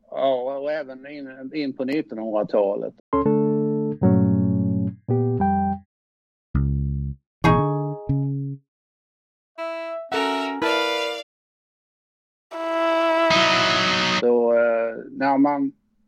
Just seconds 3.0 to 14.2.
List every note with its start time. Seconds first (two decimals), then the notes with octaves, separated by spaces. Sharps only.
3.13 C#2 C#4 A4 C6
3.25 D3 A3 D4 A4
4.01 G2 A#2 F#3 A3 C#4
5.09 A#2 B3 G4
5.39 F2 G3 G5
6.55 C#2
7.44 A1 B2 E3 D#4 G#4 C#6
7.58 D3
8.09 C#3
9.58 E4 E5
10.12 C#4 F#4 A4 A#4 E5 F#5
10.62 E4 A#4 B4 D5 F5 A5
12.58 E4
13.31 F#3 D#4